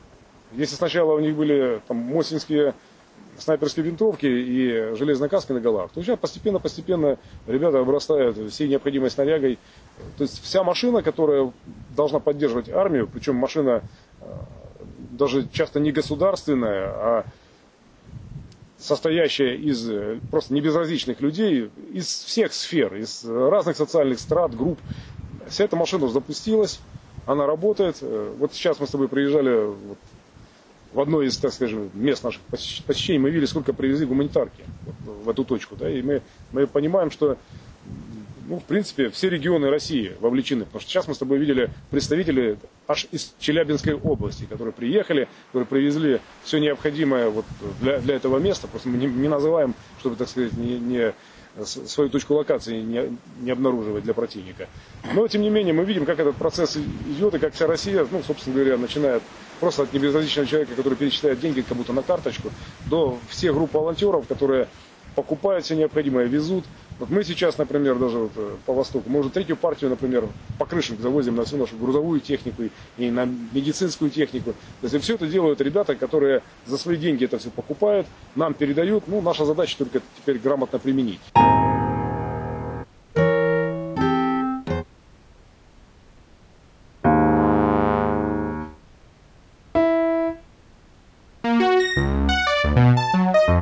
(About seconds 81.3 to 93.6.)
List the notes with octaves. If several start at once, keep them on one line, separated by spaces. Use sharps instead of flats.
D#1 G#1 G#5 A#5
E3 A#4 C#5
C4 G4 A4
E2 C5
D#2 G#2
E4
A#3
F#4
A#6
C#2
F#5
D5
D2
B2
A5
F#3
D#5
F2